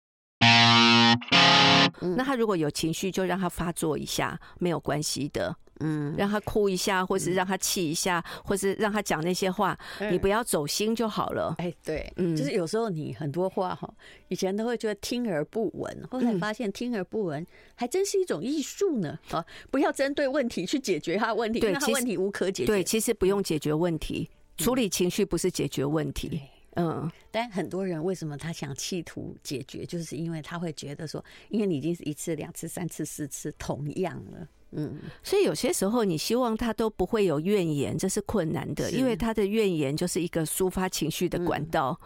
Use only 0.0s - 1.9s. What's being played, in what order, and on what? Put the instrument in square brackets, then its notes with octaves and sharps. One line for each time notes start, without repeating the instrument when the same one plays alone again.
[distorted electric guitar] A#2
C#3 F3